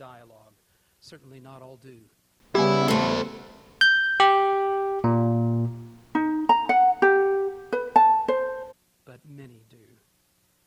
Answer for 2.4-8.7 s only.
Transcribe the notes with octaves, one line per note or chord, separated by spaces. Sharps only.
C#3 G3 B3 E4 G4 G#5
A2 A3 A4 C5
G6
G4
A#2
D#4
A#5
F#5
G4
B4
A5
C5